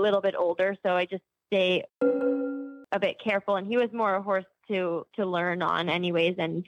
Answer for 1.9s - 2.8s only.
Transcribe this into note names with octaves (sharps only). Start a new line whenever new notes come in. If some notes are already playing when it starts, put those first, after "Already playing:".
C#4 B4
B4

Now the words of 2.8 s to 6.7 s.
a bit careful. And he was more a horse to to learn on anyways and